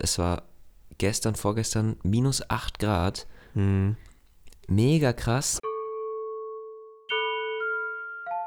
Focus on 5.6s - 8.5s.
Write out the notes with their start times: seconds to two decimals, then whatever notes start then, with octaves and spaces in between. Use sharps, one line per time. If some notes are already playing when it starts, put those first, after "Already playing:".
5.63 A4 C#6
7.09 A4 B5 F#6 C#7 F7 G7
7.60 F6
8.26 F5 A5